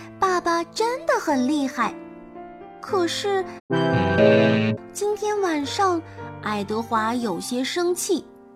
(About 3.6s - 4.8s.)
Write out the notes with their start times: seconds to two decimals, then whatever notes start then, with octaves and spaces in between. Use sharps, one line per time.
3.70 C3 E3 G6
3.93 B1 F#2
4.18 A2 G#4 C#5 D#5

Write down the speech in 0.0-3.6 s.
爸爸真的很厉害。可是